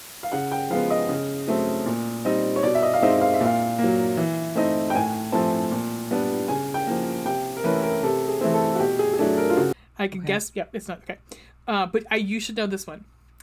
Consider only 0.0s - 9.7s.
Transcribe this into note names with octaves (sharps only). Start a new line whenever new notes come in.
F5
C#3 F#5
G5
F3 G#3 B3 F5
D#5
C#3
F#3 A3 C4
A#2
G3 C4 D#4
C#5
B2 D5
E5
D#5
F5
G#3 C4 D#4 E5
F5
E5
A#2 F5
A#3
F#3
E3
A3 C4 D#4
G5
A2 G#5
F3 A3 C4 A5
A#2
G3 B3 D4
C#3 G#5
G5
F3 A#3
C3 G5
A#4
E3 A3 C#4 B4
A#4
C3 A4
G#4
E3 A3 C4
A4
F#4
B2 G4
G#4
G#4
F#3 A3 D4 A4
A#4
F4
C#3 F#4